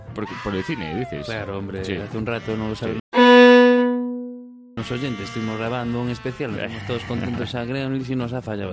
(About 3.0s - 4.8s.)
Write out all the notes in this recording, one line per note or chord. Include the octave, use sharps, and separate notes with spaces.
B3